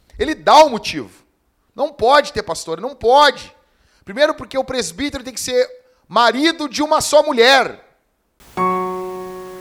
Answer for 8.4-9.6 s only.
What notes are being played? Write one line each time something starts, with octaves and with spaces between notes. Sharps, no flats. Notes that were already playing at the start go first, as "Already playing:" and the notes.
F#3 C#6